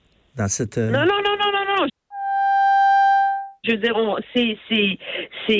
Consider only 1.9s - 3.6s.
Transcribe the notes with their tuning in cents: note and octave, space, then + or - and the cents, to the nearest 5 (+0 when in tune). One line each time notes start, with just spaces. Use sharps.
G5 +10